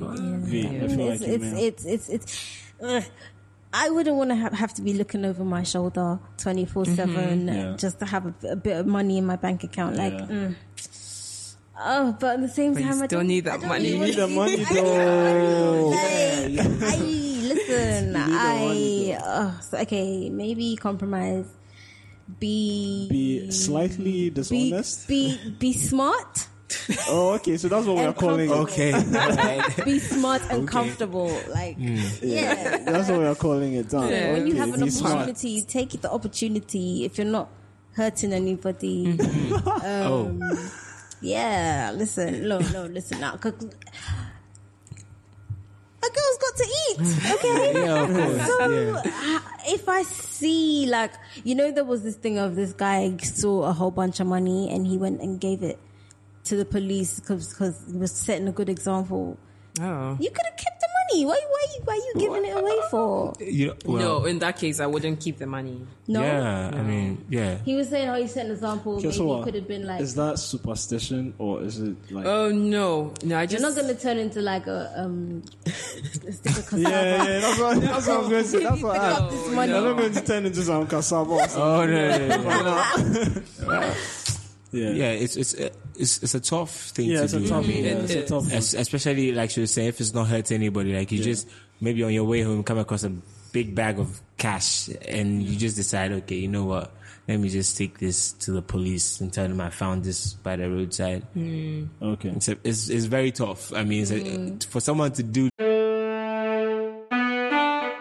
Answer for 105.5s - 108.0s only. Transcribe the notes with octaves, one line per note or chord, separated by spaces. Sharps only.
A3
B3
D4
B3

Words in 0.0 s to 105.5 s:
forward. with it. Feel it's, like you it's, it's, it's, it's. I wouldn't want to have, have to be looking over my shoulder 24 7 Mm-hmm. Yeah. just to have a, a bit of money in my bank account. Like, Yeah. mm. oh, but at the same But you time, I still don't need that I don't money. You need the want to- money, I need the though. I, listen, money, I, uh, so, okay, maybe compromise. Be, be slightly dishonest. be, be smart. oh, okay. So that's what we're and calling it. Okay. Alright. Be smart and comfortable. Like, hmm. yeah. That's what we're calling it. Down. Yeah. when you have an be smart. opportunity, take the opportunity. If you're not hurting anybody, mm-hmm. um, oh, yeah. Listen, no, no, listen now. 'Cause A girl's got to eat, okay? yeah, of course. So yeah. uh, if I see like you know there was this thing of this guy saw a whole bunch of money and he went and gave it to the police because he was setting a good example. oh. You could have kept the money. Why why you why you giving it away for? You know, well, no, in that case, I wouldn't keep the money. No. Yeah, I mean, yeah. He was saying how he set an example. Guess maybe what? it could have been like Is that superstition or is it like? Oh no, no, I you're not going to turn into like a um a cassava. yeah, yeah, that's what, that's what I was going to say. That's what I. Pick up this money. I'm not going to turn into some cassava. Or something. Oh no, no, no, no. Yeah, yeah. It's it's it's it's a tough thing yeah. to It's a do. tough. I mean, Yeah, it's a tough. one. Es- especially like you was saying, if it's not hurting anybody, like you Yeah. just maybe on your way home come across a big bag of cash and you just decide, okay, you know what? Let me just take this to the police and tell them I found this by the roadside. Okay. It's, a, it's it's very tough. I mean, it's Mm. a, for someone to do